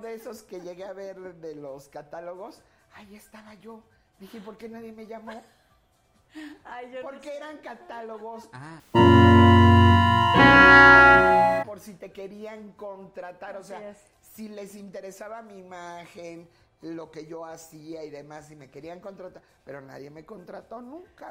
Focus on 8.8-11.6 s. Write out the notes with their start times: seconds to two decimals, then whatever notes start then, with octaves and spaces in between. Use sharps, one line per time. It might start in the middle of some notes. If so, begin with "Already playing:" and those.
8.95 F#2 A#2 F4 A#5 B5
10.35 B1 C#4 F#4
10.94 E5 G#5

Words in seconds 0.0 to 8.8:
de esos que llegué a ver de los catálogos, ahí estaba yo. Dije, ¿por qué nadie me llamó? Ay, yo no Porque eran catálogos Ah.